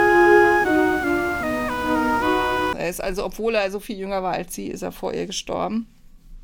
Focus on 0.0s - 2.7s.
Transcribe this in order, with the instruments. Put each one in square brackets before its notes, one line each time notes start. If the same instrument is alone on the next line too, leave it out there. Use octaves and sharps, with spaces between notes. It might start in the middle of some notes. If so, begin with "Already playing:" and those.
Already playing: [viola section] F4 G#4 [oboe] G#5
[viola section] D#4 F#4 [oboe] F#5
[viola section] D4 F4 [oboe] F5
[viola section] B3 D#4 [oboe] D#5
[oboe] B4
[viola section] B3 D#4
[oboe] A#4
[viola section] D#4 F#4 [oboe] B4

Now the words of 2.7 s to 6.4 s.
Er ist also, obwohl er so viel jünger war als sie, ist er vor ihr gestorben.